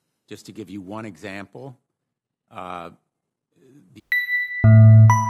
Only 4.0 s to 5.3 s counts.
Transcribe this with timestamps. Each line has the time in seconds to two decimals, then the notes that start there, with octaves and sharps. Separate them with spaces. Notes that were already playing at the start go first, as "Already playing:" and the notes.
4.12 B6
4.64 A2
5.10 B5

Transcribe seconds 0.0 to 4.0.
Just to give you one example, uh, the